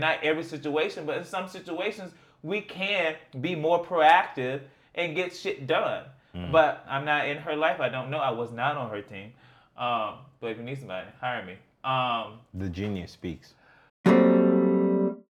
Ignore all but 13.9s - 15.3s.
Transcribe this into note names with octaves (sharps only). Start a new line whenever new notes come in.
F#3 G3 A3 A#3 C4